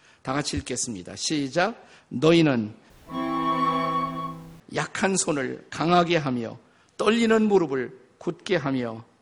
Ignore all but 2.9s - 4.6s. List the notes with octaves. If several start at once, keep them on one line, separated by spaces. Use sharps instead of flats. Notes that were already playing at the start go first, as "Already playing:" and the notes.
E3 C4 E4 C#6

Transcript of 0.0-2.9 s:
다 같이 읽겠습니다. 시작. 너희는